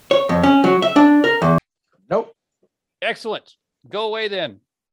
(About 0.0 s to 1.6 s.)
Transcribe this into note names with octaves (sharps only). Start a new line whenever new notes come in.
C#5
F2
C#4
F#3
E5
D4
A#4
E2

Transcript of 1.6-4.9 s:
Nope. Excellent. Go away then.